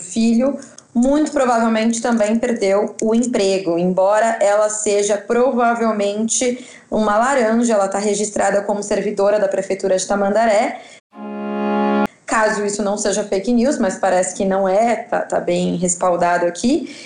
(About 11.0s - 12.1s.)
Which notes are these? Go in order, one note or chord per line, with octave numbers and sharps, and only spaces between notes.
G#3 C#4 F4 G#4